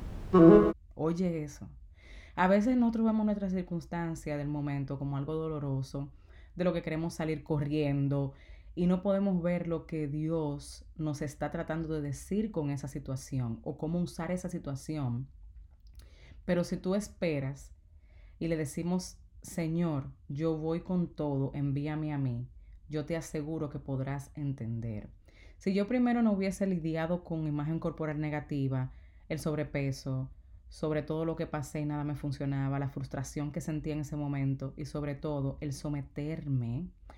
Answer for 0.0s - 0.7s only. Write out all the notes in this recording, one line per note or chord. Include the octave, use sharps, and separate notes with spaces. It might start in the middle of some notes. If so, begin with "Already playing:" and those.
F#3
E3
G#3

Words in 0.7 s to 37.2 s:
Oye eso. A veces nosotros vemos nuestra circunstancia del momento como algo doloroso, de lo que queremos salir corriendo, y no podemos ver lo que Dios nos está tratando de decir con esa situación o cómo usar esa situación. Pero si tú esperas y le decimos, Señor, yo voy con todo, envíame a mí, yo te aseguro que podrás entender. Si yo primero no hubiese lidiado con imagen corporal negativa, el sobrepeso, sobre todo lo que pasé y nada me funcionaba, la frustración que sentía en ese momento y sobre todo el someterme